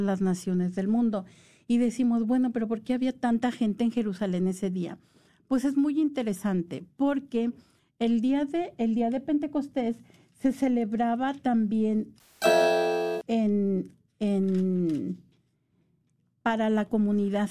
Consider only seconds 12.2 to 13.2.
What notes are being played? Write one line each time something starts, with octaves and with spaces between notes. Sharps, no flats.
F2 E5 G5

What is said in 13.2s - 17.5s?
en, en, para la comunidad